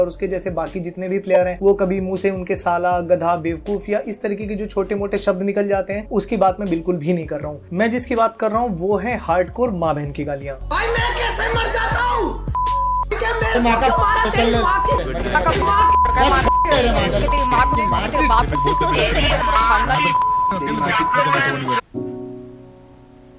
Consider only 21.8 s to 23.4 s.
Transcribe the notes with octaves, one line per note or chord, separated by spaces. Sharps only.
B2 F#3 C#4 F#4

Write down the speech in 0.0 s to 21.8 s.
और उसके जैसे बाकी जितने भी प्लेयर हैं वो कभी मुँह से उनके साला गधा बेवकूफ़ या इस तरीके के जो छोटे मोटे शब्द निकल जाते हैं उसकी बात मैं बिल्कुल भी नहीं कर रहा हूँ। मैं जिसकी बात कर रहा हूँ वो है हार्डकोर माँ बहन की गालियाँ। कैसे मर जाता हूँ? वाली